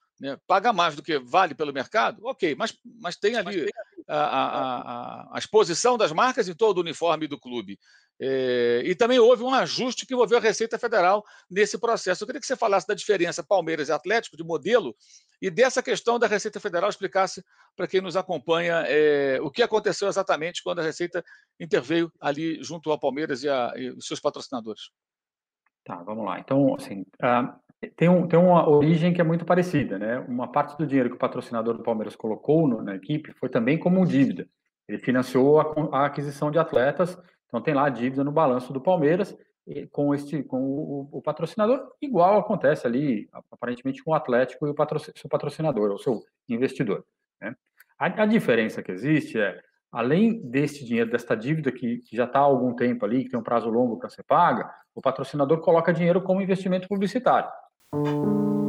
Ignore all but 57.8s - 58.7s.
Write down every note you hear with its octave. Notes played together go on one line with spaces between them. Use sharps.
D3
G#3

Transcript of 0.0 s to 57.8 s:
Né? Paga mais do que vale pelo mercado, ok, mas, mas tem ali a, a, a, a exposição das marcas em todo o uniforme do clube. É, e também houve um ajuste que envolveu a Receita Federal nesse processo. Eu queria que você falasse da diferença Palmeiras e Atlético de modelo e dessa questão da Receita Federal explicasse para quem nos acompanha é, o que aconteceu exatamente quando a Receita interveio ali junto ao Palmeiras e, a, e os seus patrocinadores. Tá, vamos lá. Então, assim, uh, tem, um, tem uma origem que é muito parecida, né? Uma parte do dinheiro que o patrocinador do Palmeiras colocou no, na equipe foi também como dívida. Ele financiou a, a aquisição de atletas então tem lá a dívida no balanço do Palmeiras com este com o, o, patrocinador, igual acontece ali aparentemente com o Atlético e o seu patrocinador, o seu investidor. Né? A, a, diferença que existe é, além deste dinheiro, desta dívida que, que já está há algum tempo ali, que tem um prazo longo para ser paga, o patrocinador coloca dinheiro como investimento publicitário.